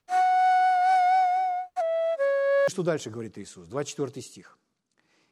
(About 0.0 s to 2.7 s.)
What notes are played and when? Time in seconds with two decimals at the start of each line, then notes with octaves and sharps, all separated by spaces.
0.10 F#5
1.77 F#5
1.81 E5
2.18 C#5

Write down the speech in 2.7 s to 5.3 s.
что дальше говорит Иисус, 24 стих.